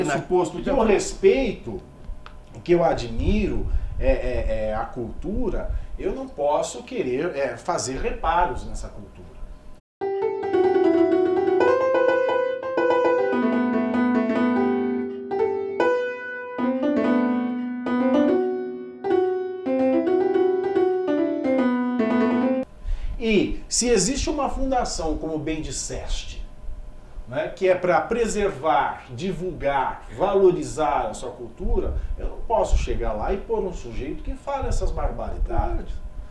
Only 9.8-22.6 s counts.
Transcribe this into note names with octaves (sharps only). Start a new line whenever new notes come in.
G4
A4
G4
F#4
G4
F#4
E4
F#4
E4
F#4
F#4
G4
F#4
B4
C5
C5
B4
B4
B4
C5
B4
B4
B4
G4
B3
A3
B3
A3
B3
A3
A3
B3
G4
G4
A4
B4
B3
C4
D4
A3
B3
B3
C4
D4
F#4
G4
F#4
C4
C4
E4
F#4
G4
F#4
G4
F#4
D4
E4
C4
B3
A3
B3
A3
B3
C4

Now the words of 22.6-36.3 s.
E se existe uma fundação, como bem disseste, né, que é para preservar, divulgar, valorizar a sua cultura, eu não posso chegar lá e pôr um sujeito que fala essas barbaridades.